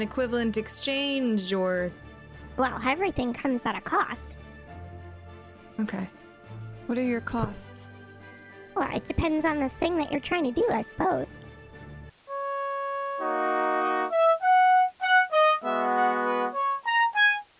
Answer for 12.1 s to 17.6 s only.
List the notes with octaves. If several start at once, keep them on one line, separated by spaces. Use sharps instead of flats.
C#5
A#3 D#4 F#4
D#5
E5
F#5
F#5
D#5
G#3 B3 F#4 E5
F#5
B4
C#5
A#5
G#5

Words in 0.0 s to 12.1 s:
equivalent exchange or. Well, everything comes at a cost. Okay. What are your costs? Well, it depends on the thing that you're trying to do, I suppose.